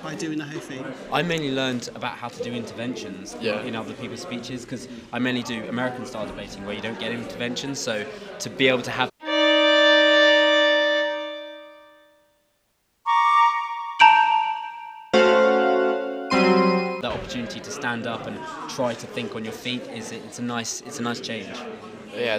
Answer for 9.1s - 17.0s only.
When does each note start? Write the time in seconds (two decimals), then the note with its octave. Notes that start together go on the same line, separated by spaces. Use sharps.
9.24 D#4 D5
13.05 A#5 C#6 D6
13.99 A5 A#5 G6 D7 F#7
15.13 A3 C#4 F#4 C5 F5 F#5
16.30 F#3 G3 C4 C6 D#7